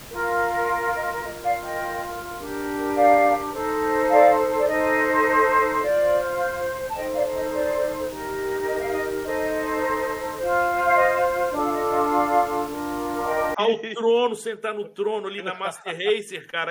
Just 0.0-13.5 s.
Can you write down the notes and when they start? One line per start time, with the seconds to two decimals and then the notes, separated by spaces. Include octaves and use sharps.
0.10 F4 A#4
0.96 D#5
1.24 F4 A#4 D#5
1.44 D5 F5
1.62 D#5 G5
2.39 D4 G4 A#4
2.95 D5 F5
3.53 D#4 A4 C5
4.10 D5 F5
4.58 D5
4.66 D#4 A4 C5 D#5
5.81 F4 C5 D5
6.88 A5
6.95 D#4 A4 C5 D#5 G5
7.14 D5 F5
7.34 D#5
7.53 D5
8.09 D#4 G4 A#4
8.67 D#5
8.80 F5
8.92 D#5
9.24 D#4 A4 C5 D#5
10.38 F4 C5
10.85 F5
10.95 D#5
11.52 D4 F4 A4 D5
11.65 F5
11.72 D#5
11.91 D#5
12.09 D5 F5
12.67 D4 F4 A#4
13.24 D#5 G5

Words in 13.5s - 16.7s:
ao trono, sentar no trono ali na Master Racer, cara.